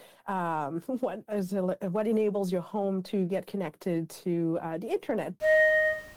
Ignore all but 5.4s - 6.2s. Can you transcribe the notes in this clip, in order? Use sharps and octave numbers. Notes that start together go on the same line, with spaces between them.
D#5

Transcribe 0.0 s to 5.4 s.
um, what is a, what enables your home to get connected to uh, the internet.